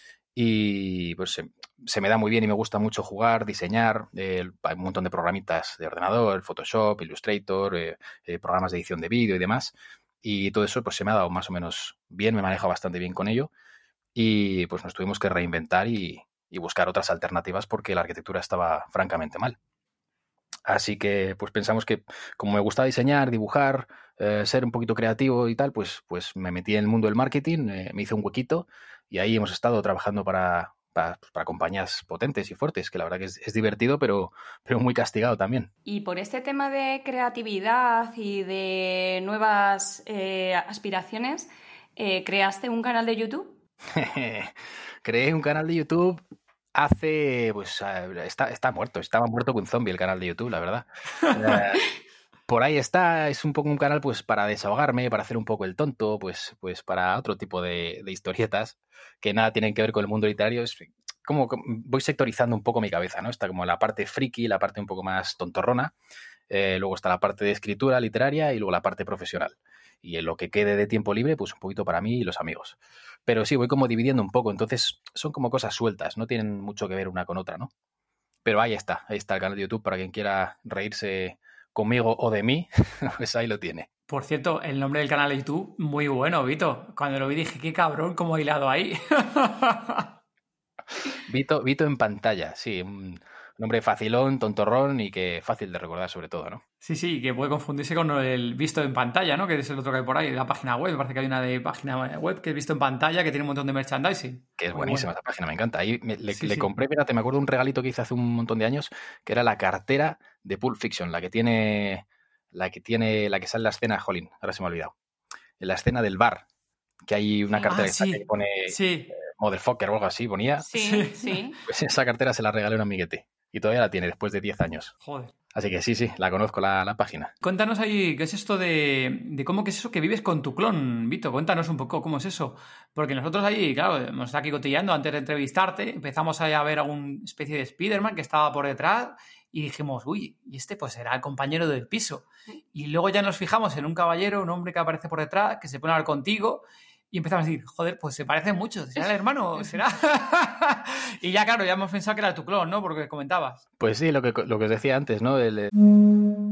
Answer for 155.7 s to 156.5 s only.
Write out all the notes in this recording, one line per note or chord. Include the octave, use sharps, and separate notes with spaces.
G#3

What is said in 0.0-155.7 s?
y pues se, me da muy bien y me gusta mucho jugar, diseñar, hay un montón de programitas de ordenador, Photoshop, Illustrator, eh, eh, programas de edición de vídeo y demás, y todo eso pues se me ha dado más o menos bien, me manejo bastante bien con ello, y pues nos tuvimos que reinventar y buscar otras alternativas porque la arquitectura estaba francamente mal. Así que pues pensamos que como me gusta diseñar, dibujar, eh, ser un poquito creativo y tal, pues, pues me metí en el mundo del marketing, eh, me hice un huequito y ahí hemos estado trabajando para, para, compañías potentes y fuertes, que la verdad que es, divertido, pero, pero muy castigado también. Y por este tema de creatividad y de nuevas eh, aspiraciones, ¿creaste un canal de YouTube? Creé un canal de YouTube hace, pues está, está muerto, estaba muerto con zombie el canal de YouTube, la verdad. Por ahí está, es un poco un canal pues para desahogarme, para hacer un poco el tonto, pues, pues para otro tipo de, historietas que nada tienen que ver con el mundo literario. Es como voy sectorizando un poco mi cabeza, ¿no? Está como la parte friki, la parte un poco más tontorrona, eh, luego está la parte de escritura literaria y luego la parte profesional. Y en lo que quede de tiempo libre, pues un poquito para mí y los amigos. Pero sí, voy como dividiendo un poco, entonces son como cosas sueltas, no tienen mucho que ver una con otra, ¿no? Pero ahí está, ahí está el canal de YouTube para quien quiera reírse conmigo o de mí, pues ahí lo tiene. Por cierto, el nombre del canal de YouTube, muy bueno, Vito. Cuando lo vi dije, qué cabrón, cómo hilado ahí. Vito, Vito en pantalla, sí nombre facilón, tontorrón y que fácil de recordar sobre todo, ¿no? Sí, sí, que puede confundirse con el visto en pantalla, ¿no? Que es el otro que hay por ahí, la página web. Parece que hay una de página web que es visto en pantalla que tiene un montón de merchandising. Que es buenísima esa página, me encanta. Ahí le, compré, fíjate, me acuerdo un regalito que hice hace un montón de años, que era la cartera de Pulp Fiction, la que tiene, la que tiene, la que sale en la escena, jolín, ahora se me ha olvidado. En la escena del bar, que hay una cartera ah, que pone sí. Eh, Motherfucker o algo así, ponía. Sí, sí. Pues esa cartera se la regalé a un amiguete y todavía la tiene después de 10 años. Joder. Así que sí, sí, la conozco la, página. Cuéntanos ahí, ¿qué es esto de, de, cómo que es eso que vives con tu clon, Vito? Cuéntanos un poco cómo es eso. Porque nosotros ahí, claro, hemos estado aquí cotillando antes de entrevistarte, empezamos a ver alguna especie de Spider-Man que estaba por detrás y dijimos, uy, y este pues será el compañero del piso. Y luego ya nos fijamos en un caballero, un hombre que aparece por detrás, que se pone a hablar contigo y empezamos a decir, joder, pues se parece mucho, ¿será el hermano? ¿Será? y ya, claro, ya hemos pensado que era tu clon, ¿no? Porque comentabas. Pues sí, lo que, lo que os decía antes, ¿no?